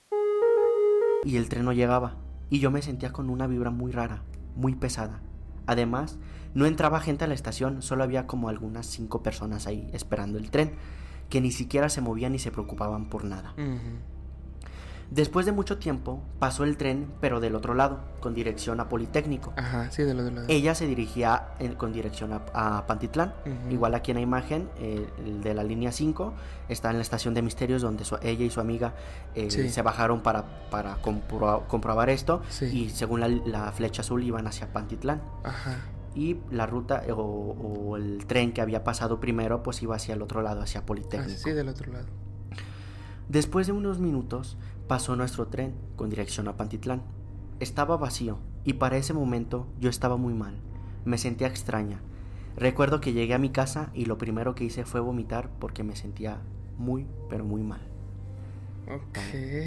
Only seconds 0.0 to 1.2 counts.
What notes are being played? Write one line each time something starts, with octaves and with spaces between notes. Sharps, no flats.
G#4
A#4
G#4
A#4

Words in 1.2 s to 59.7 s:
y el tren no llegaba. Y yo me sentía con una vibra muy rara, muy pesada. Además, no entraba gente a la estación, solo había como algunas cinco personas ahí esperando el tren, que ni siquiera se movían ni se preocupaban por nada. Después de mucho tiempo, pasó el tren, pero del otro lado, con dirección a Politécnico. Ajá, sí, del otro lado. Ella se dirigía con dirección a, Pantitlán. Igual aquí en la imagen, el de la línea 5 está en la estación de Misterios, donde ella y su amiga eh, se bajaron para, para comprobar esto. Y según la, flecha azul iban hacia Pantitlán. Ajá. Y la ruta o, o, el tren que había pasado primero, pues iba hacia el otro lado, hacia Politécnico. sí, del otro lado. Después de unos minutos pasó nuestro tren con dirección a Pantitlán. Estaba vacío y para ese momento yo estaba muy mal. Me sentía extraña. Recuerdo que llegué a mi casa y lo primero que hice fue vomitar porque me sentía muy, pero muy mal. Ok.